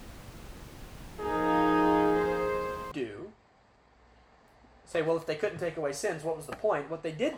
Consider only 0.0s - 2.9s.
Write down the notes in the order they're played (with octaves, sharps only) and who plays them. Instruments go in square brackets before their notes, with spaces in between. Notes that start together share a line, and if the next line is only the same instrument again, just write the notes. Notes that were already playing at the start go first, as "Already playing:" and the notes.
[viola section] F3 A#3 D#4 [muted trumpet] G#4
[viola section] C5